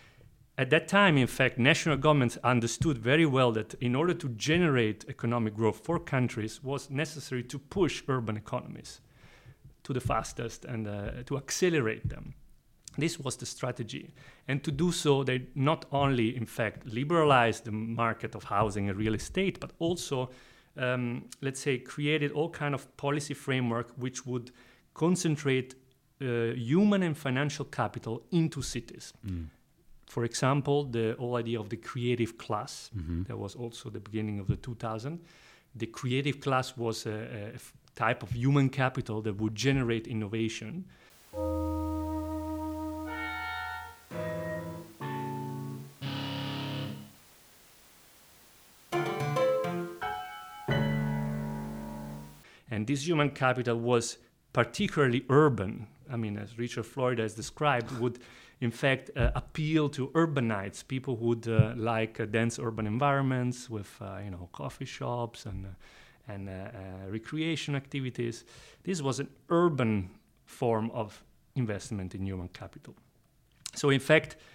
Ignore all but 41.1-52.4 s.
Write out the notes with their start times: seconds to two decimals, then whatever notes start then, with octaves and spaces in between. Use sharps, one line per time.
41.33 E2 D#4 C5
43.07 A4 A#4 F#5
44.11 F2 G#2 E3 D#5
45.00 A2 C#3 F#4 A4
46.02 G#2 C#3
48.92 D3 D#3 F4
49.06 D3 G3
49.20 D3
49.36 E4 A4 C5
49.64 F3
50.02 F#5 G#5 E6 F#6 G6
50.68 G1 A3 C#5 F#6 B6 F#7